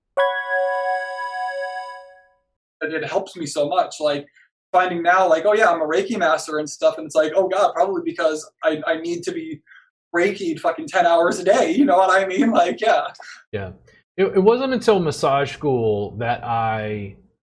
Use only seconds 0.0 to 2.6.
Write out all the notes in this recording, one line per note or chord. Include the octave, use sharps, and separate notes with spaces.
C#5 F#5 B5 G#6